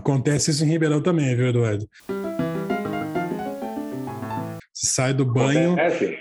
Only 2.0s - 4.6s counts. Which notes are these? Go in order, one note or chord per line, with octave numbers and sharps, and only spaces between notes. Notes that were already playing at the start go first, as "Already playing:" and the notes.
G3
E4
E3
G3
G#3 F5
D#3
F5
D#3
F3 F5
G#3
F#5
C#4
A3 G5
D4
C3
A2 G#5
A2
A5
E3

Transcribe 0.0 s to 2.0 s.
Acontece isso em Ribeirão também, viu, Eduardo?